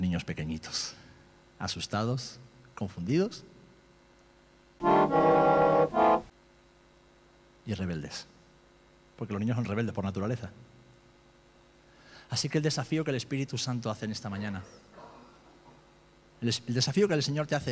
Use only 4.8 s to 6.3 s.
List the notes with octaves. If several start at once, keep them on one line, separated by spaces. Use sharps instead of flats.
D#3 G3 A3 D4 F4
G2 D#3 E3 C#4
E3 F3 A3 B3 F4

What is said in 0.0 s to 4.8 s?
niños pequeñitos, asustados, confundidos